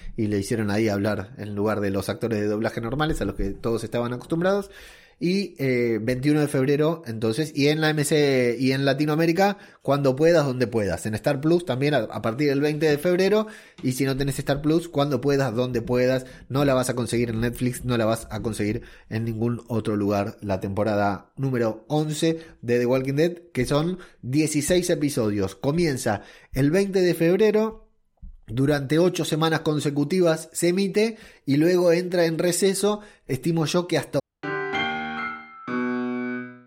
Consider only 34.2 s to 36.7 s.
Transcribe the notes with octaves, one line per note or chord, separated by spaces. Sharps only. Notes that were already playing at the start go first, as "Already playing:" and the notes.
D3 G4
D#2 G5 C7 G7
E6 C7
B2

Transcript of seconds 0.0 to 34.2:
y le hicieron ahí hablar en lugar de los actores de doblaje normales a los que todos estaban acostumbrados y 21 eh, de febrero entonces y en la MC y en Latinoamérica cuando puedas donde puedas. En Star Plus también a, partir del 20 de febrero y si no tenés Star Plus cuando puedas donde puedas no la vas a conseguir en Netflix no la vas a conseguir en ningún otro lugar. La temporada número 11 de The Walking Dead que son 16 episodios. Comienza el 20 de febrero durante ocho semanas consecutivas se emite y luego entra en receso, estimo yo que hasta